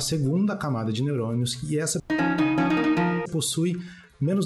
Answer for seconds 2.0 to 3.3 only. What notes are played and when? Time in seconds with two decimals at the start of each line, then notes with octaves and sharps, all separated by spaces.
2.10 D#4
2.18 F3 C#4
2.38 C#3 D#4
2.58 F3 C#4
2.70 D#4
2.77 A#3
2.84 D#4
2.97 F3 A#4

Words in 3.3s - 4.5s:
possui menos